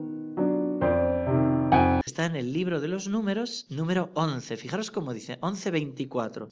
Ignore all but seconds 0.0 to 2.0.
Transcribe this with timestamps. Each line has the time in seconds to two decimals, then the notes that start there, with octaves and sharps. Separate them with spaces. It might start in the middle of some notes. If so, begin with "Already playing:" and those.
Already playing: D#3 B3
0.37 F#3 B3 D4
0.81 F2 C5 D5
1.26 C3 D#3
1.72 F2 F#5 G#5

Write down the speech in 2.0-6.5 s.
Está en el libro de los números, número 11. Fijaros cómo dice, 11.24.